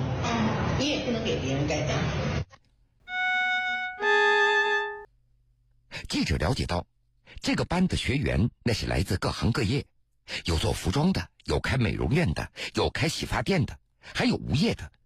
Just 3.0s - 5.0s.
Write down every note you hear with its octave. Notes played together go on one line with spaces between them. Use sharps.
F#5
G#4 A5